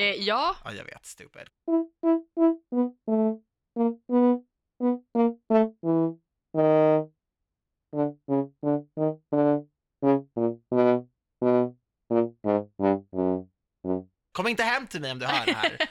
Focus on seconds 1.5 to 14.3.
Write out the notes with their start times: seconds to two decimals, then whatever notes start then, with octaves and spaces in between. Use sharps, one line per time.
1.68 E4
2.03 E4
2.38 E4
2.73 B3
3.08 A3
3.77 A#3
4.11 B3
4.81 B3
5.15 A#3
5.50 A3
5.85 E3
6.55 D#3
7.94 D3
8.29 C#3
8.64 D3
8.97 D#3
9.32 D3
10.03 C#3
10.37 A#2
10.72 B2
11.42 B2
12.10 A#2
12.45 G#2
12.81 G2
13.15 F#2
13.84 F#2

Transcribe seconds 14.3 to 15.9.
Kom inte hem till mig om du hör det här.